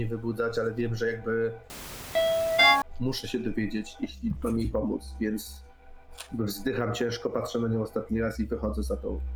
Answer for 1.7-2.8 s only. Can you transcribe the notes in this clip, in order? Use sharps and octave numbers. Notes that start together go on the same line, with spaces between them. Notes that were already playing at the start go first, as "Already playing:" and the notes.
E5
C#4 F5 G5 G#5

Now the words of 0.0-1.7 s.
nie wybudzać, ale wiem, że jakby